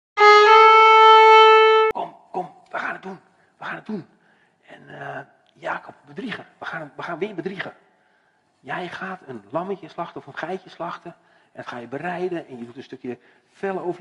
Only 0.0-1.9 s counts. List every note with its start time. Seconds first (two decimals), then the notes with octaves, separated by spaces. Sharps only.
0.19 G#4
0.49 A4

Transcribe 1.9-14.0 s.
kom, kom, we gaan het doen. We gaan het doen. En Jacob, bedrieger, we gaan, we gaan weer bedriegen. Jij gaat een lammetje slachten of een geitje slachten. En dat ga je bereiden. En je doet een stukje vel over